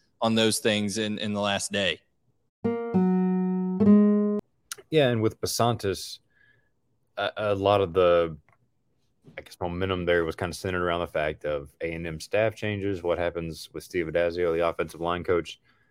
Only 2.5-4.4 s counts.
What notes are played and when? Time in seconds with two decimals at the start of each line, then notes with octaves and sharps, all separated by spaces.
2.64 A#3
2.94 F#3
3.80 A3
3.86 G#3